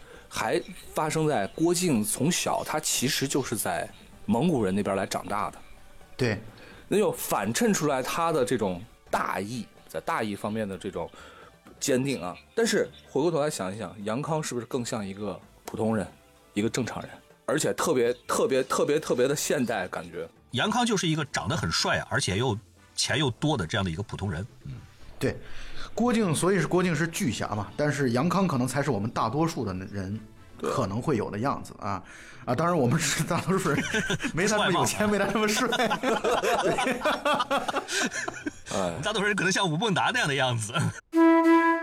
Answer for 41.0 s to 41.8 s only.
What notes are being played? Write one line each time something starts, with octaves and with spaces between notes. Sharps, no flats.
E4
E4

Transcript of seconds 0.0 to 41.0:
还发生在郭靖从小他其实就是在蒙古人那边来长大的，对，那就反衬出来他的这种大义，在大义方面的这种坚定啊。但是回过头来想一想，杨康是不是更像一个普通人，一个正常人，而且特别特别特别特别的现代感觉。杨康就是一个长得很帅，而且又钱又多的这样的一个普通人。嗯对，郭靖，所以是郭靖是巨侠嘛，但是杨康可能才是我们大多数的人可能会有的样子啊啊！当然，我们是大多数人，没他那么有钱，没他那么帅。大多数人可能像吴孟达那样的样子。